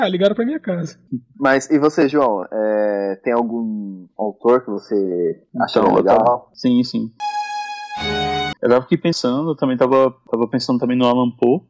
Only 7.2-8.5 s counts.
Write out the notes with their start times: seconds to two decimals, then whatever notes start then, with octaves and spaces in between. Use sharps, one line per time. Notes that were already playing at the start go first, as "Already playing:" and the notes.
Already playing: G#5
7.98 D#2 D3 G#3 F#5